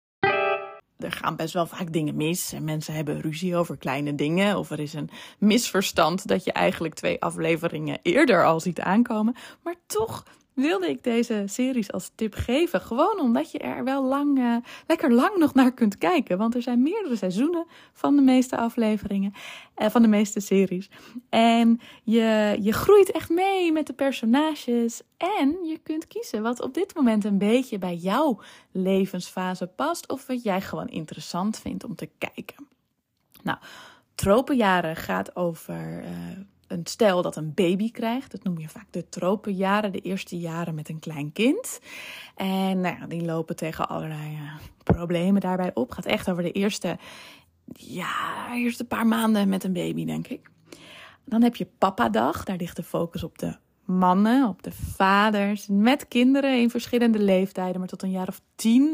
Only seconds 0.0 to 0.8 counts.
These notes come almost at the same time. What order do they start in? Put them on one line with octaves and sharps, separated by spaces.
G4 G#4 D5 E5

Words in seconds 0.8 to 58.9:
er gaan best wel vaak dingen mis. En mensen hebben ruzie over kleine dingen. Of er is een misverstand dat je eigenlijk twee afleveringen eerder al ziet aankomen. Maar toch wilde ik deze series als tip geven. Gewoon omdat je er wel lang, uh, lekker lang nog naar kunt kijken. Want er zijn meerdere seizoenen van de meeste afleveringen, uh, van de meeste series. En je, je groeit echt mee met de personages. En je kunt kiezen wat op dit moment een beetje bij jouw levensfase past. Of wat jij gewoon interessant vindt om te kijken. Nou, Tropenjaren gaat over. Uh, een stel dat een baby krijgt. Dat noem je vaak de tropenjaren, de eerste jaren met een klein kind. En nou die lopen tegen allerlei uh, problemen daarbij op. Gaat echt over de eerste, ja, eerste paar maanden met een baby, denk ik. Dan heb je papadag. Daar ligt de focus op de mannen, op de vaders, met kinderen in verschillende leeftijden, maar tot een jaar of tien,